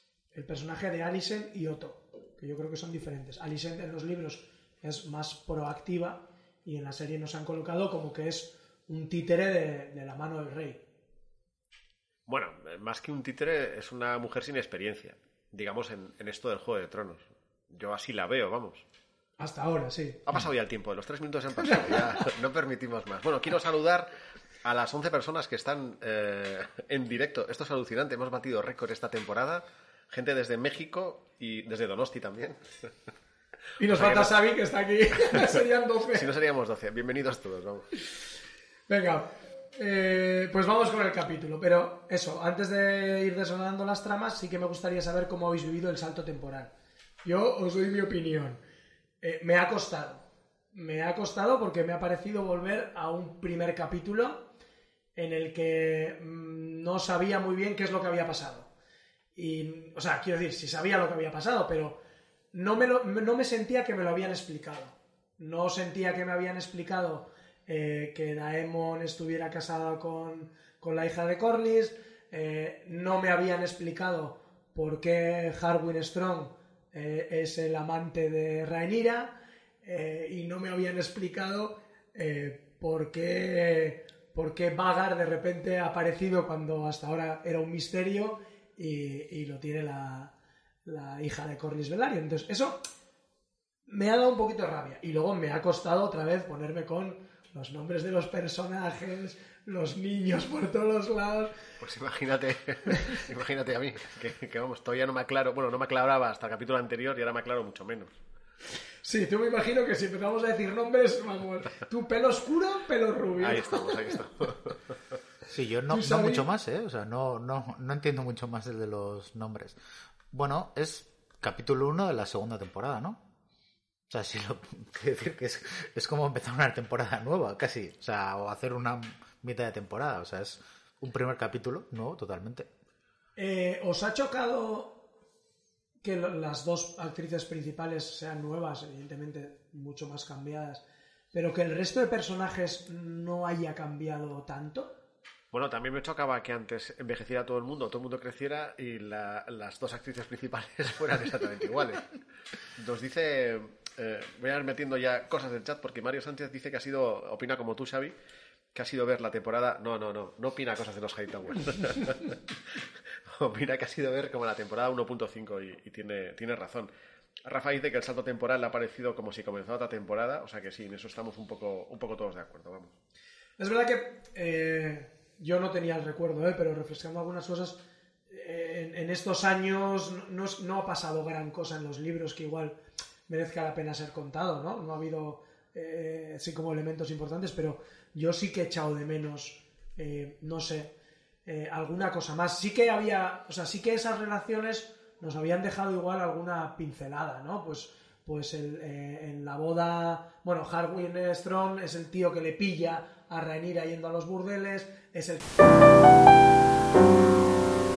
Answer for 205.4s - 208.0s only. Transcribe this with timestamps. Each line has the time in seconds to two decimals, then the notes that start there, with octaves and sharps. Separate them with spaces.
205.59 D2 C3 E3 G3 D5
205.81 D5
206.04 F#5
206.27 G5
206.94 G2 F#3 C4 F#4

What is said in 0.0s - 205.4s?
el personaje de Alicent y Otto, que yo creo que son diferentes. Alicent en los libros es más proactiva y en la serie nos han colocado como que es un títere de, de la mano del rey. Bueno, más que un títere, es una mujer sin experiencia, digamos, en, en esto del Juego de Tronos. Yo así la veo, vamos. Hasta ahora, sí. Ha pasado ya el tiempo, los tres minutos han pasado, ya no permitimos más. Bueno, quiero saludar a las 11 personas que están eh, en directo. Esto es alucinante, hemos batido récord esta temporada. Gente desde México y desde Donosti también. Y nos O sea que falta Xavi, que está aquí. Serían 12. Si no seríamos 12. Bienvenidos todos, vamos. Venga, eh, pues vamos con el capítulo. Pero eso, antes de ir desarrollando las tramas, sí que me gustaría saber cómo habéis vivido el salto temporal. Yo os doy mi opinión. Eh, me ha costado. Me ha costado porque me ha parecido volver a un primer capítulo en el que mm, no sabía muy bien qué es lo que había pasado. Y, o sea, quiero decir, sí sabía lo que había pasado, pero no me, lo- no me sentía que me lo habían explicado. No sentía que me habían explicado eh, que Daemon estuviera casada con, con la hija de Corlys. eh, no me habían explicado por qué Harwin Strong eh, es el amante de Rhaenyra. eh, y no me habían explicado por qué por qué Vagar de repente ha aparecido cuando hasta ahora era un misterio y, y lo tiene la, la hija de Corlys Velaryon. Entonces, eso me ha dado un poquito de rabia. Y luego me ha costado otra vez ponerme con los nombres de los personajes, los niños por todos los lados. Pues imagínate, imagínate a mí, que, que, vamos, todavía no me aclaro, bueno, no me aclaraba hasta el capítulo anterior y ahora me aclaro mucho menos. Sí, tú me imagino que si empezamos a decir nombres, vamos, tu pelo oscuro, pelo rubio. Ahí estamos, ahí estamos. Sí, yo no, mucho más, ¿eh? O sea, no, no, no entiendo mucho más el de los nombres. Bueno, es capítulo 1 de la segunda temporada, ¿no? O sea, sí, lo, quiero decir que es, es como empezar una temporada nueva, casi. O sea, o hacer una mitad de temporada. O sea, es un primer capítulo nuevo totalmente. Eh, ¿Os ha chocado que las dos actrices principales sean nuevas, evidentemente mucho más cambiadas, pero que el resto de personajes no haya cambiado tanto? Bueno, también me chocaba que antes envejeciera todo el mundo, todo el mundo creciera y la- las dos actrices principales fueran exactamente iguales. Nos dice Eh, voy a ir metiendo ya cosas del chat porque Mario Sánchez dice que ha sido, opina como tú, Xavi, que ha sido ver la temporada. No, no, no, no opina cosas de los Hightowers. opina que ha sido ver como la temporada 1.5 y, y tiene, tiene razón. Rafa dice que el salto temporal le ha parecido como si comenzara otra temporada, o sea que sí, en eso estamos un poco, un poco todos de acuerdo, vamos. Es verdad que eh, yo no tenía el recuerdo, eh, pero refrescando algunas cosas, eh, en, en estos años no, no- no ha pasado gran cosa en los libros que igual merezca la pena ser contado, ¿no? No ha habido eh, así como elementos importantes, pero yo sí que he echado de menos, eh, no sé, eh, alguna cosa más. Sí que había, o sea, sí que esas relaciones nos habían dejado igual alguna pincelada, ¿no? Pues, pues eh, en la boda, bueno, Harwin Strong es el tío que le pilla a Rhaenyra yendo a los burdeles, es el